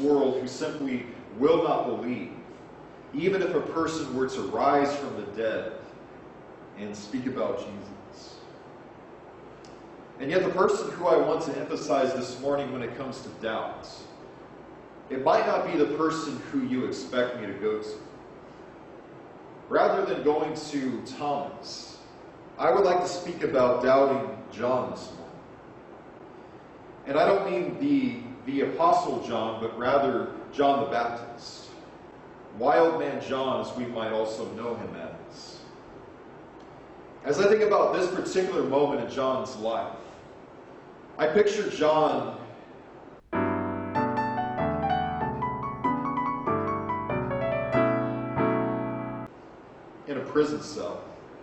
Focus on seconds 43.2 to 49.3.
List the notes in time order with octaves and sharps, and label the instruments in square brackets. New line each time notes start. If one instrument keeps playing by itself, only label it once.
[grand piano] G2 F#3 B3 E4
B2 A3 D4 A5
A5
F#5
E2 D3 A3 E5
G5
F#5
C#2 B2 F#3 A3 A5
B5
C#6
C#3 E3 B3 D4 B5
C#6
B5
C#6
G2 D3 A3 E4 D6
C#6
B5
C#2 B2 F#3 D5
C#5
E5
D5
B2 A3 C#4 E4 E5
B2 F#3 A3 C#4 E4